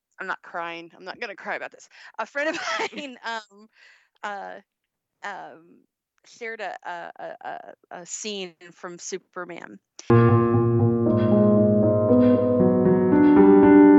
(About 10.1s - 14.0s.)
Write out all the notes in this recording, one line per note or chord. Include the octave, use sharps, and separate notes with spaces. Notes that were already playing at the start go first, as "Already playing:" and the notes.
Already playing: A#2
A#2
A#2
A#2
G#2
G#3
G#2
G#2
B3
B3
F#3
F#3
D4
G3
D4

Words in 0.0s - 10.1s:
I'm not crying. I'm not gonna cry about this. A friend of mine um uh um shared a a, a, a- a scene from Superman